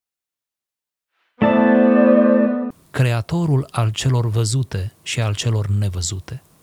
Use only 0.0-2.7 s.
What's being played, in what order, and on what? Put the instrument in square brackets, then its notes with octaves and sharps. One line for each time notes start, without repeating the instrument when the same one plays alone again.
[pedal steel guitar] A3 E4 A5 [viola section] B3 [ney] C5 [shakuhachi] D5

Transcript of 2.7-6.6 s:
creatorul al celor văzute și al celor nevăzute,